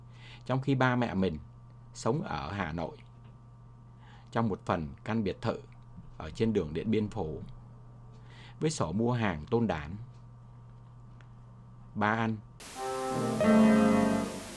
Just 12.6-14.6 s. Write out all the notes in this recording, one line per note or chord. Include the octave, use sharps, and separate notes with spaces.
C3 C4
B2 D#3 A3
G1 F#2 C#3 F3 G3 A3 D#5